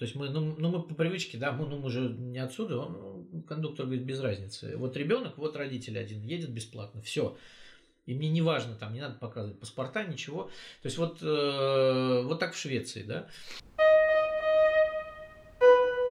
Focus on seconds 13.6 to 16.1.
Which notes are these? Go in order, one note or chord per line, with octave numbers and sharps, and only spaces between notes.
D#5
D#5
D#5
B4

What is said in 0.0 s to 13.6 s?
То есть мы, ну, ну мы по привычке, да, мы, ну, мы же не отсюда, он, кондуктор говорит, без разницы. Вот ребенок, вот родитель один едет бесплатно, все. И мне не важно, там не надо показывать паспорта, ничего. То есть вот, э, вот так в Швеции, да.